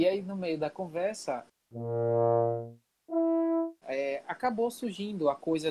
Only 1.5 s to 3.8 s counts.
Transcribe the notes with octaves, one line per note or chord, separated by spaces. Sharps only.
A#2
E4